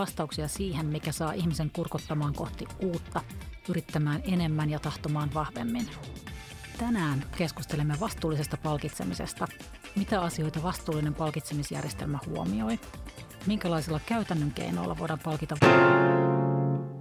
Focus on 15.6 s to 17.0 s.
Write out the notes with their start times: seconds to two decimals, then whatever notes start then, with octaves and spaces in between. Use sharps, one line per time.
15.62 C#3 F#3 A3 C4 F4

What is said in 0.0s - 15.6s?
vastauksia siihen, mikä saa ihmisen kurkottamaan kohti uutta, yrittämään enemmän ja tahtomaan vahvemmin. Tänään keskustelemme vastuullisesta palkitsemisesta. Mitä asioita vastuullinen palkitsemisjärjestelmä huomioi? Minkälaisilla käytännön keinoilla voidaan palkita